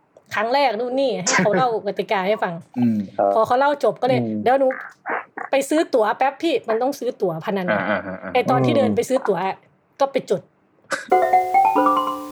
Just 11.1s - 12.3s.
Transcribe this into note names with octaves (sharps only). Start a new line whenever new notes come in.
F#4 A4 C5 F#5
E5
F#5
G5
A5
D4 A4 C5 B5
D6
C6
C6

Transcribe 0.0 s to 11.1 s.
ครั้งแรกนู่นนี่ให้เขาเล่ากติกาให้ฟังอืมครับพอเขาเล่าจบก็เลยอืมเดี๋ยวหนูไปซื้อตั๋วแป๊บพี่มันต้องซื้อตั๋วพนันอ่าอะอ่าอ่าอ่าไอตอนที่เดินไปซื้อตั๋วก็ไปจด